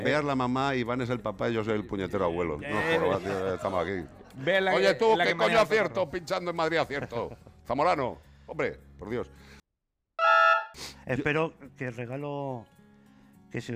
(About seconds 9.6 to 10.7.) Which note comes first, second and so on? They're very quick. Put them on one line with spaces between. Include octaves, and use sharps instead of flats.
E5 F6 G#5 A5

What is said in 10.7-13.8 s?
Espero que el regalo que se